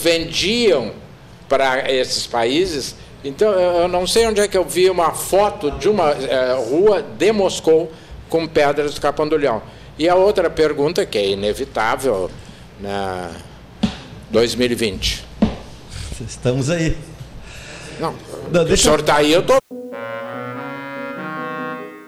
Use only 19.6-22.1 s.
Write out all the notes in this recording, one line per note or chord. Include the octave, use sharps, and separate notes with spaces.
B3
A#2 C#5
C#5
B2
B3
C#3 B3
C#5
B3
D#3 F#3
B3
B3
G#4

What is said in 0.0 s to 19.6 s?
vendiam para esses países. Então, eu não sei onde é que eu vi uma foto de uma eh, rua de Moscou com pedras do Capão do Leão. E a outra pergunta, que é inevitável, na 2020. Estamos aí. Não, Não, o deixa- senhor está aí, eu estou